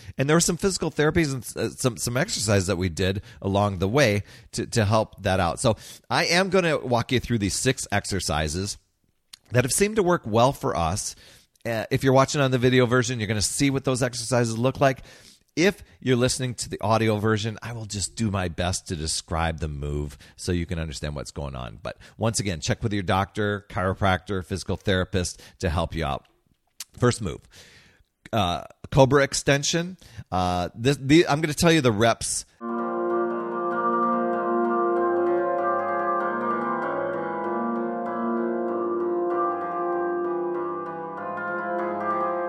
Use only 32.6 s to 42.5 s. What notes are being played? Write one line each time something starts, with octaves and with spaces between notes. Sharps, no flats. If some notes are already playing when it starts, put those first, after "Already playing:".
Already playing: A#2 F4
G3
F3
A#2 A#3
G#3
F3
A#3
A#2 A#3
A#3
F3
G#3
A#2 G#3
F3 A#3
G#2 C4
C#4
F3
F4
G#2 G4
G#4
F3
G4
G#2 A#3
A#3
E3
C4
G#2 C#4
E3
A#2
F3
A#2 E4
F3
G2
F3
G2 G4
G#4
F3
G4
G2
E3
G2
E3
G#2 F4
F4
F3
E4
G#2 G#4
G4
F3
G#4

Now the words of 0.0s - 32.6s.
And there were some physical therapies and uh, some some exercises that we did along the way to, to help that out. So i am going to walk you through these six exercises that have seemed to work well for us. Uh, if you're watching on the video version you're going to see what those exercises look like. If you're listening to the audio version, I will just do my best to describe the move so you can understand what's going on. But once again, check with your doctor, chiropractor, physical therapist to help you out. First move uh, Cobra extension. Uh, this, the, I'm going to tell you the reps,